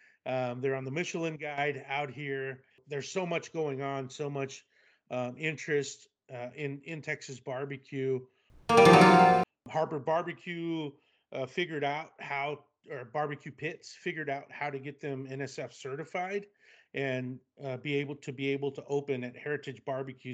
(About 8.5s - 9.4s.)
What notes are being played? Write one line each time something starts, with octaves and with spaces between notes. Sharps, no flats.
A#3
G3
F3
F#3
F4